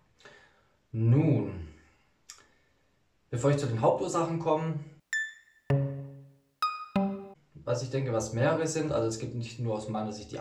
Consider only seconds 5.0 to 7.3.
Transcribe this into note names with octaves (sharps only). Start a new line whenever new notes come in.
A6
C#3
D#6
G3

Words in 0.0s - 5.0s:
Nun, Bevor ich zu den Hauptursachen komme,